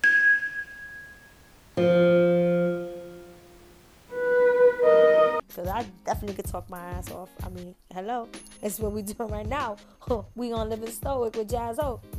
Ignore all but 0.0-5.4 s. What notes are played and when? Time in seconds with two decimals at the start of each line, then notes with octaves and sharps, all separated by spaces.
0.04 G#6
1.77 F3
4.13 B4
4.83 A#4 D#5